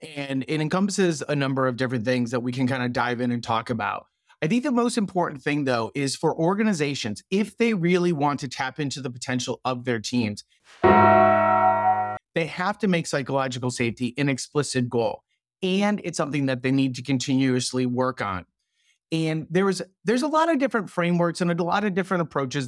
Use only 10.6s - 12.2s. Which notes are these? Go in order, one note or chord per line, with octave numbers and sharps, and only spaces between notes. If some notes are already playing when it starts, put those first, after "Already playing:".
G#2 F#4 E5 F#5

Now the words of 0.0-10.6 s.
and it encompasses a number of different things that we can kind of dive in and talk about. I think the most important thing though is for organizations if they really want to tap into the potential of their teams,